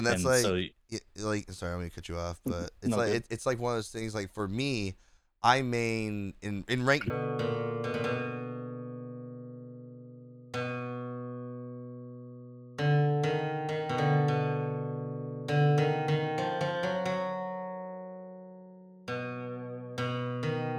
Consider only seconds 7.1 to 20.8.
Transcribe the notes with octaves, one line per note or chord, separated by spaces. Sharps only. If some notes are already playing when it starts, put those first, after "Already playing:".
Already playing: B2 D3
A#2
B2
A#2
B2
B2
D3
D#3
D#3
B2
D3
B2
D3
D#3
D#3
F3
F3
F#3
F#3
B2
B2
D#3